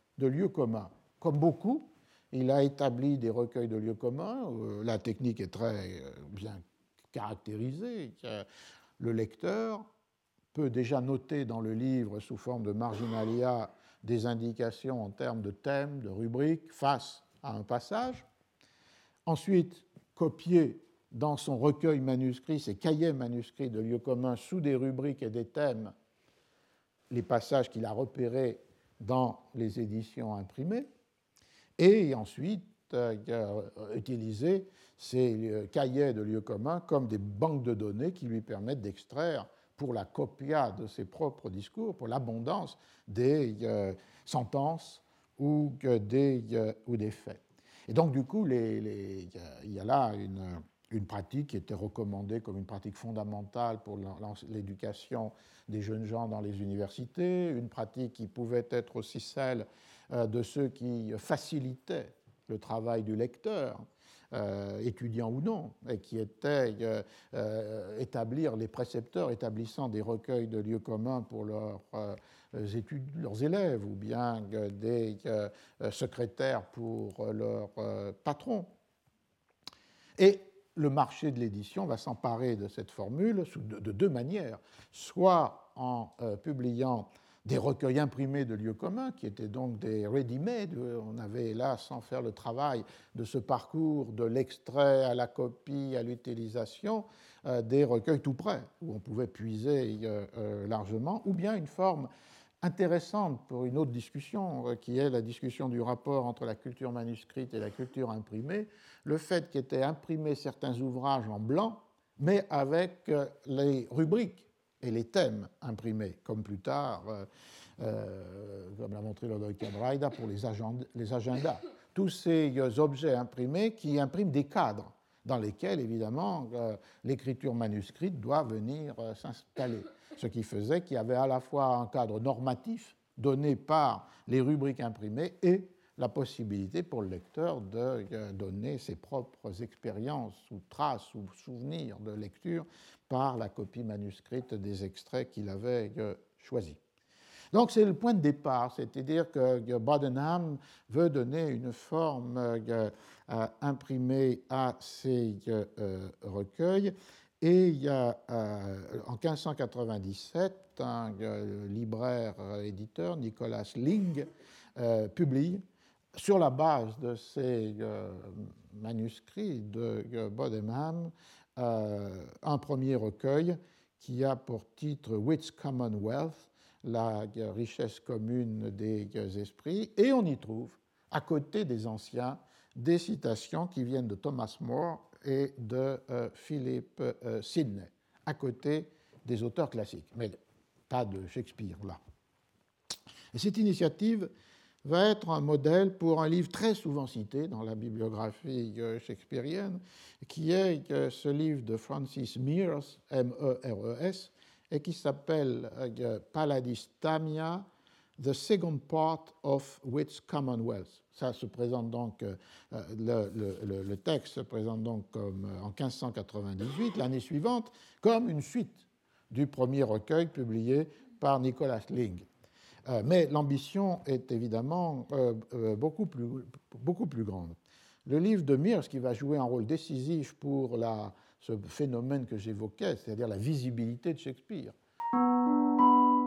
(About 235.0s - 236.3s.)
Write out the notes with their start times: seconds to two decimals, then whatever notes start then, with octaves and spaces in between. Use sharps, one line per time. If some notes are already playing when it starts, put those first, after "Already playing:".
Already playing: A#5
235.13 B3
235.46 D4
235.79 B3 B5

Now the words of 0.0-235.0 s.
de lieux communs. Comme beaucoup, il a établi des recueils de lieux communs. Euh, la technique est très euh, bien caractérisée. Le lecteur peut déjà noter dans le livre, sous forme de marginalia, des indications en termes de thèmes, de rubriques, face à un passage. Ensuite, copier dans son recueil manuscrit, ses cahiers manuscrits de lieux communs, sous des rubriques et des thèmes, les passages qu'il a repérés dans les éditions imprimées et ensuite euh, euh, utiliser ces euh, cahiers de lieux communs comme des banques de données qui lui permettent d'extraire pour la copia de ses propres discours, pour l'abondance des sentences ou des, ou des faits. Et donc, du coup, il y a là une, une pratique qui était recommandée comme une pratique fondamentale pour l'éducation des jeunes gens dans les universités, une pratique qui pouvait être aussi celle euh, de ceux qui facilitaient le travail du lecteur, euh, étudiant ou non, et qui était euh, établir les précepteurs établissant des recueils de lieux communs pour leurs, études, leurs élèves, ou bien des secrétaires pour leurs patrons. Et le marché de l'édition va s'emparer de cette formule de deux manières, soit en publiant des recueils imprimés de lieux communs, qui étaient donc des ready-made. On avait là, sans faire le travail de ce parcours de l'extrait à la copie, à l'utilisation, euh, des recueils tout près, où on pouvait puiser euh, euh, largement, ou bien une forme intéressante pour une autre discussion, qui est la discussion du rapport entre la culture manuscrite et la culture imprimée, le fait qu'étaient imprimés certains ouvrages en blanc, mais avec les rubriques et les thèmes imprimés, comme plus tard, euh, euh, comme l'a montré Lodoïka Braida pour les, agendas. Tous ces euh, objets imprimés qui impriment des cadres dans lesquels, évidemment, l'écriture manuscrite doit venir s'installer. Ce qui faisait qu'il y avait à la fois un cadre normatif donné par les rubriques imprimées et la possibilité pour le lecteur de euh, donner ses propres expériences ou traces ou souvenirs de lecture par la copie manuscrite des extraits qu'il avait euh, choisis. Donc c'est le point de départ, c'est-à-dire que Bodenham veut donner une forme euh, imprimée à ces recueils. Et a, en 1597, un libraire éditeur, Nicolas Ling, publie sur la base de ces euh, manuscrits de euh, Bodenham, euh, un premier recueil qui a pour titre Wits Commonwealth, la richesse commune des esprits, et on y trouve, à côté des anciens, des citations qui viennent de Thomas More et de Philip Sidney, à côté des auteurs classiques, mais pas de Shakespeare là. Et cette initiative va être un modèle pour un livre très souvent cité dans la bibliographie euh, shakespearienne, qui est euh, ce livre de Francis Mears, M-E-R-E-S, et qui s'appelle euh, Paladistamia, The Second Part of Wits Commonwealth. Ça se présente donc, le, texte se présente donc comme en 1598, l'année suivante, comme une suite du premier recueil publié par Nicholas Ling. Euh, mais l'ambition est évidemment euh, euh, beaucoup, plus, beaucoup plus grande. Le livre de Mears, qui va jouer un rôle décisif pour la, ce phénomène que j'évoquais, c'est-à-dire la visibilité de Shakespeare,